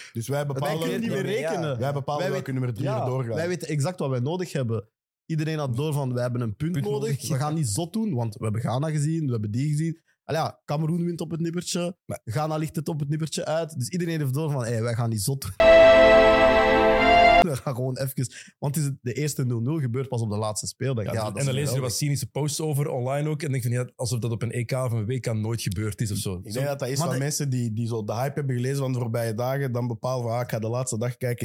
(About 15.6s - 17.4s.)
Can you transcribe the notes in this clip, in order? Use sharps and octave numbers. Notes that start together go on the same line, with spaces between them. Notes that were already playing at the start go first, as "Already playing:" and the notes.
Already playing: A3 C4 E4 G4 E5
F5